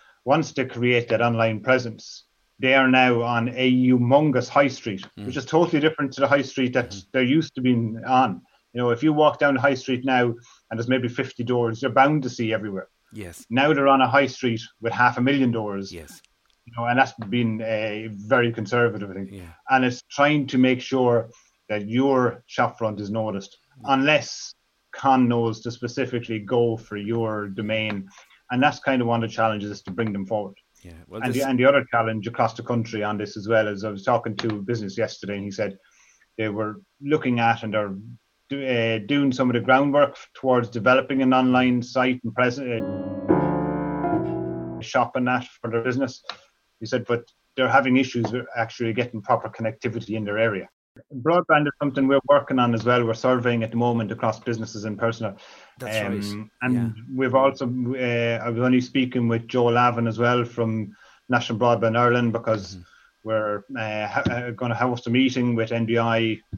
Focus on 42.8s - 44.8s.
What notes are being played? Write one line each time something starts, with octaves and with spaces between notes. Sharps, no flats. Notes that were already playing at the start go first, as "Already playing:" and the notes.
Already playing: G#1 G2 D#3 C#4
D2 D3 F3
F4
B1 B2 E4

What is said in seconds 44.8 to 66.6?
shop and that for their business. He said, but they're having issues with actually getting proper connectivity in their area. Broadband is something we're working on as well. We're surveying at the moment across businesses and personal. That's um, right. And yeah. we've also, uh, I was only speaking with Joe Lavin as well from National Broadband Ireland because mm-hmm. we're uh, ha- uh, going to host a meeting with NBI